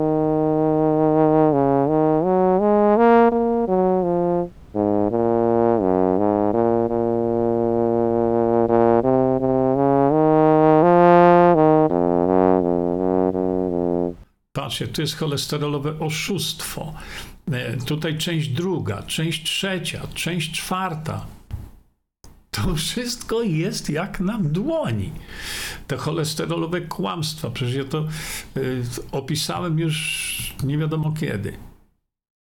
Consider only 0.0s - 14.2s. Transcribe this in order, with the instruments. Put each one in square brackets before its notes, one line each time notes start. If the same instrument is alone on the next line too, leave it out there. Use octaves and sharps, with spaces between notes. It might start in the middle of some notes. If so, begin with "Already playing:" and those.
Already playing: [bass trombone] D#3
C#3
D#3
F#3
G#3
A#3
A#3
F#3
F3
G#2
A#2
F#2
G#2
A#2
A#2
A#2
C3
C3
C#3
D#3
F3
D#3
F2
F#2
F2
F#2
F#2
F2